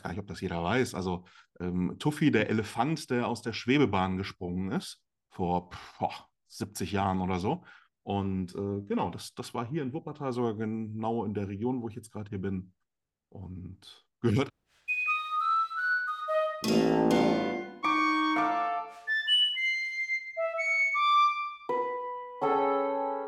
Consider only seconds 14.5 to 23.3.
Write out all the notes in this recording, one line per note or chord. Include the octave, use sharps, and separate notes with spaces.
D#7
D#6
E6
F#6
D#6
D#5
A1 A3 A#3
G2 B3 F4
D#4 C#6 D6
A4 F5 D6
A6
F#7
C7
E5
C#7
D6
B4
C#4 G#4 A4 G5